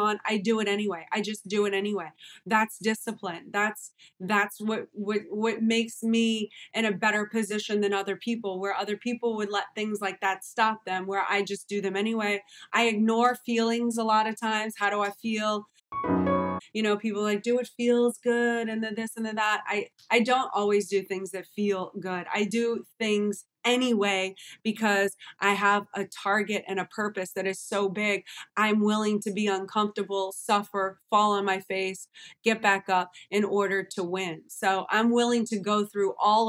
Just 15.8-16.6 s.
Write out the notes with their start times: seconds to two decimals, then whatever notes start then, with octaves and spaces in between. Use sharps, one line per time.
15.92 C#6
16.04 F#2 F#3 D#4 B4 B5
16.26 C#5 C#6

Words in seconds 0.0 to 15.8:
on, I do it anyway. I just do it anyway. That's discipline. That's, that's what, what, what makes me in a better position than other people, where other people would let things like that that stop them where I just do them anyway. I ignore feelings a lot of times. How do I feel?